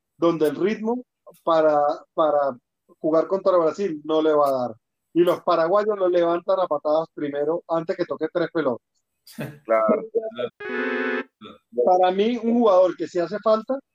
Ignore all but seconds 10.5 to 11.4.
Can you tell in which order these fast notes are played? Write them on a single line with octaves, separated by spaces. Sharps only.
G#4 F#4 B3 A4 C4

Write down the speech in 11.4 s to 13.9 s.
Para mí, un jugador que si hace falta,